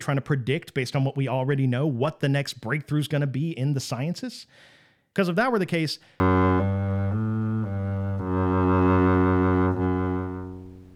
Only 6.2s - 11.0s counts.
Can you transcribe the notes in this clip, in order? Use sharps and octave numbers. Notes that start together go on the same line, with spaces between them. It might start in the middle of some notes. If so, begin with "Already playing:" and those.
Already playing: F#2
G2
A2
G2
F#2
F#2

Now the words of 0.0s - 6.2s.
trying to predict based on what we already know what the next breakthrough is going to be in the sciences? Because if that were the case,